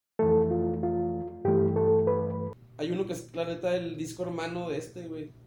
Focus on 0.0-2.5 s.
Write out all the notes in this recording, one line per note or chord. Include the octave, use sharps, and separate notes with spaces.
F2 E3 A3 A4
F4
F4
G2 E3 A3 G4
A4
B4